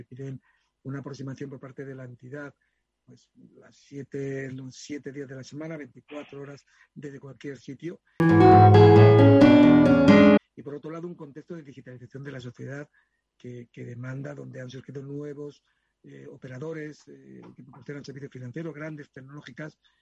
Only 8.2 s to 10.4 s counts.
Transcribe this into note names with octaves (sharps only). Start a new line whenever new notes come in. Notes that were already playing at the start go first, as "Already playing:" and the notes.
Already playing: E3
G#2
F#4
G#2
E3 G#4
A2
C#4
B2 D4
E2
C#4
G#3 D4